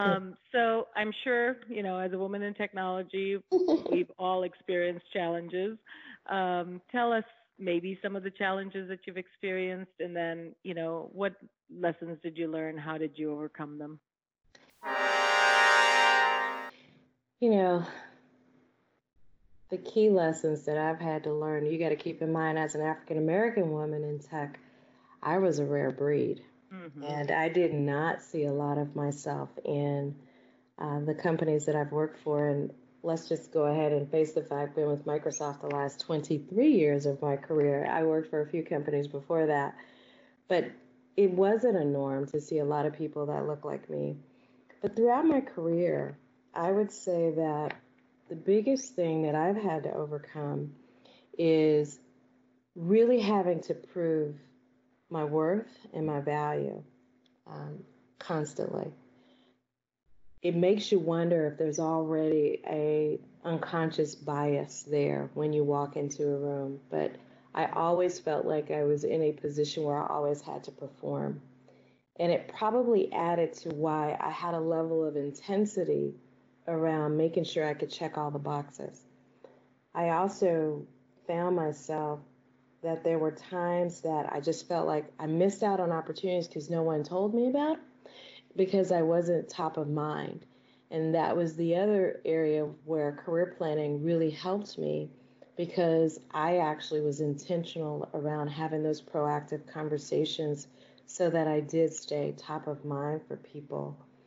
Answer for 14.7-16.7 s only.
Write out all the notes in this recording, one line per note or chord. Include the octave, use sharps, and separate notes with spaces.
G#3 A#3 C4 G4 D5 A#5